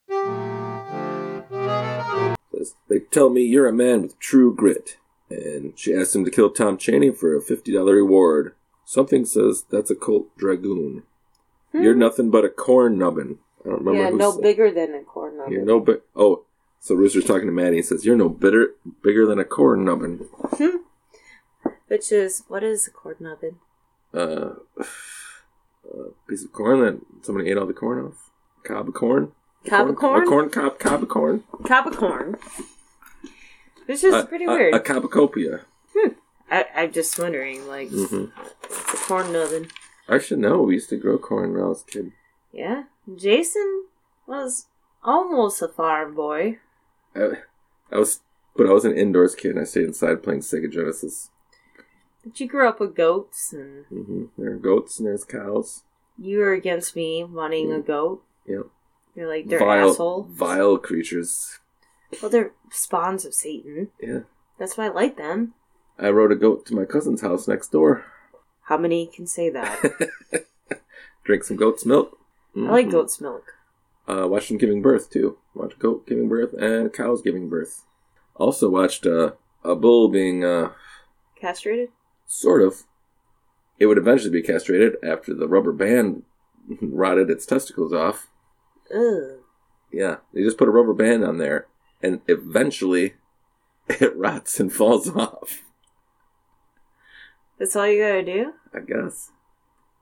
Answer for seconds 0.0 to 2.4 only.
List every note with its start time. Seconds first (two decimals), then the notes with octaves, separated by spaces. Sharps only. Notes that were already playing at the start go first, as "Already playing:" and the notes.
0.10 G4
0.25 A#2 F#3 A3
0.88 D3 F3 A3
1.50 B2 G#3 G4
1.66 G#4
1.82 A4
1.98 A#4
2.08 G#4
2.12 A#2 F#3 A3 G4